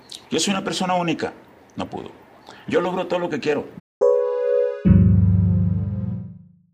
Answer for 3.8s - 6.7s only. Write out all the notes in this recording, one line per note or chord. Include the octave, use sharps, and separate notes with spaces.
G#4 B4 C#5
D2 G2 A#2 D3 F3 G3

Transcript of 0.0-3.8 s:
Yo soy una persona única. No pudo. Yo logro todo lo que quiero.